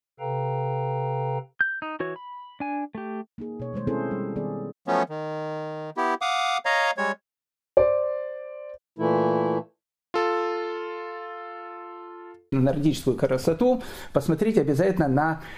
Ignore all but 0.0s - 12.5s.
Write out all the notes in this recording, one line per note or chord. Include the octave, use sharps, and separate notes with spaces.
C3 A4 B4 F5 G5 A#5
G6
D#4
E3 F#4 C#5
B5
D4 G#5
A3 G4
A#3 D#4 G#4
B2 C#5
D#3 G3 G#3 C5
C4 C#4 E4 G#4 A4 C5
G3
D#3 G3 B3 G#4 D5
F3 F#3 A3 B3 C#4
D#3
B3 E4 G4
F5 F#5 D6 D#6
C#5 D#5 F5 A#5
G3 G#3 C#5
C5 D5
A#2 E3 A3 E4
F4 A4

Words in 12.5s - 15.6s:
на нордическую красоту, посмотрите обязательно на